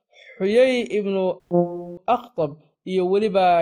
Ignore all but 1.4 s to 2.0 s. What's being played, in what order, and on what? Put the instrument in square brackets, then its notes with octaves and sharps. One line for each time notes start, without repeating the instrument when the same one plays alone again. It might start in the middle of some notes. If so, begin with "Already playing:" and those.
[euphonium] F3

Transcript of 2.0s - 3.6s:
akhtab iyo weliba